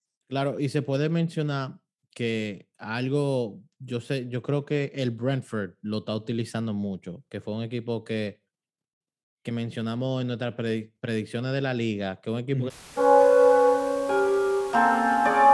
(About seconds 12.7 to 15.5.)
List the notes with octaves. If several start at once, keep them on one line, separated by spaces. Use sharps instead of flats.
C#4 B4 C5
G4 A#4 G#5
A#3 C4 A4 G#5
F4 G#4 C#5 D5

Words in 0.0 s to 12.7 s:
Claro, y se puede mencionar que algo, yo sé, yo creo que el Brentford lo está utilizando mucho, que fue un equipo que, que mencionamos en nuestras predi- predicciones de la liga, que es un equipo que Ujú.